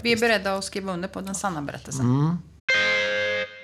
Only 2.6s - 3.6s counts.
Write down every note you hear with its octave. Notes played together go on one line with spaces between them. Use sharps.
C5 D#5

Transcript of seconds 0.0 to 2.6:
vi är beredda att skriva under på den sanna berättelsen. Mm.